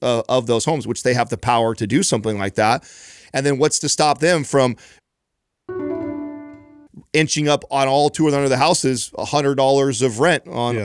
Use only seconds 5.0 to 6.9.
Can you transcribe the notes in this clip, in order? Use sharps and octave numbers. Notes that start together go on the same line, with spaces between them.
F#4
D4
E4
D4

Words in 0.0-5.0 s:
uh, of those homes, which they have the power to do something like that. And then what's to stop them from